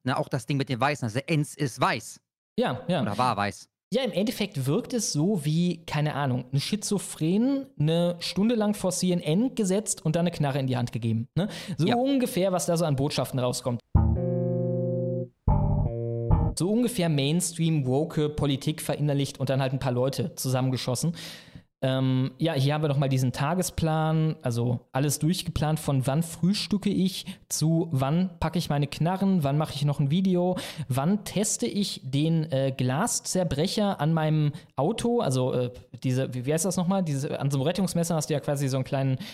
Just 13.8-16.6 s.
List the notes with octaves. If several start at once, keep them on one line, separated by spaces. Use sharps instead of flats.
D#2 A2
B2 F3
D1 G1 G3
A#2
D#1 G#1 E2 D#3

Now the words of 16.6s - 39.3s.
So ungefähr Mainstream, woke Politik verinnerlicht und dann halt ein paar Leute zusammengeschossen. Ähm, ja, hier haben wir nochmal diesen Tagesplan, also alles durchgeplant von wann frühstücke ich zu wann packe ich meine Knarren, wann mache ich noch ein Video, wann teste ich den äh, Glaszerbrecher an meinem Auto, also äh, diese, wie, wie heißt das nochmal? Diese, an so einem Rettungsmesser hast du ja quasi so einen kleinen